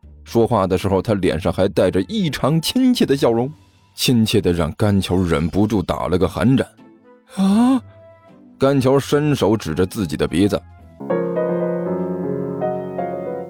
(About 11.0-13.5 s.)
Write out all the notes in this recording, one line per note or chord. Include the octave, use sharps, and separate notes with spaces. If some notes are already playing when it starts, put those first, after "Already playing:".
Already playing: C#2
F3 A#4 C#5
B4 D#5
F3
B4 D#5
F#2
C#3
F#2 D#5 F#5
F3 C#5 F5
C#5
B4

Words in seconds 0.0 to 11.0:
说话的时候，他脸上还带着异常亲切的笑容，亲切的让甘球忍不住打了个寒颤。啊！甘球伸手指着自己的鼻子